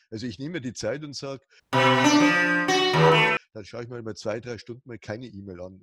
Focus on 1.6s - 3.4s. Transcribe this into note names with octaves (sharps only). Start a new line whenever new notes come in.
B2
D4
F3
F#4
D#2
A3